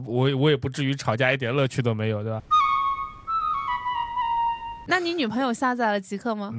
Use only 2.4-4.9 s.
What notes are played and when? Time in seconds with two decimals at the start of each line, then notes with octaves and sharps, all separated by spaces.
2.51 D#6
2.60 C#6
3.28 E6
3.41 D#6
3.54 C#6
3.68 B5
3.85 B5
3.95 A#5
4.15 B5
4.22 A#5